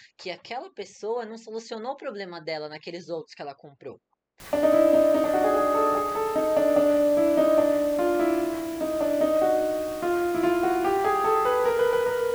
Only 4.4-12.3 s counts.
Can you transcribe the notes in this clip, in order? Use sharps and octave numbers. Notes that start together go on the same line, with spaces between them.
D4
D#4
E4
D#4
D#4
D4
F#4
G#4
G#4
A4
G#4
A4
D#4
D4
D4
E4
D#4
D4
F4
E4
D#4
D4
D#4
F#4
F4
E4
F4
F#4
G4
G#4
A4
B4
A#4
B4
B4
A#4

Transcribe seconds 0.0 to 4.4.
que aquela pessoa não solucionou o problema dela naqueles outros que ela comprou.